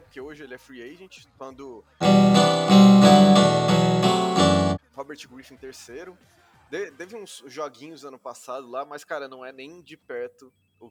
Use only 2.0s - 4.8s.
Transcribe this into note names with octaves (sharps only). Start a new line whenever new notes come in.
E2 B2 G3
C3 E3 B3 D4
C2 B2 G3 C4
G2 D3 F#3 B3 E4
E2 B2 A3 D4
E2 B2 F#3
C3 F#3 A3
F#2 E3 A3 D4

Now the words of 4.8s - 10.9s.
Robert Griffin terceiro. De, teve uns joguinhos ano passado lá, mas cara, não é nem de perto o